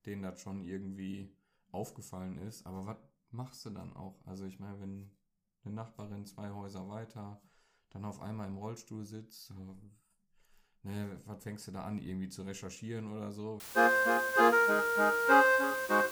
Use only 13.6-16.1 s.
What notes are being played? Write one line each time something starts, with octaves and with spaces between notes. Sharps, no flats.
A#3 F4 G#4 C5
A#3 F4 G#4
A#3 F4 G#4
A#4
G#3 D#4 G#4
G#3 D#4 G#4
C#4 G#4 C5
C#4 G#4
G#3 D#4 F#4 C5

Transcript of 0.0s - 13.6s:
denen das schon irgendwie aufgefallen ist. Aber was machst du dann auch? Also ich meine, wenn eine Nachbarin zwei Häuser weiter dann auf einmal im Rollstuhl sitzt, äh, ne, was fängst du da an, irgendwie zu recherchieren oder so?